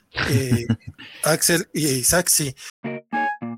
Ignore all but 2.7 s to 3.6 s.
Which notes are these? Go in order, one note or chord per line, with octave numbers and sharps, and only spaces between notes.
C#3 A#3 F#4 A#4 D#5
A#3 D#4 G#4 C#5 G#5
A#2 A#3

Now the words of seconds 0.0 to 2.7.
eh, Axel y Isaac sí.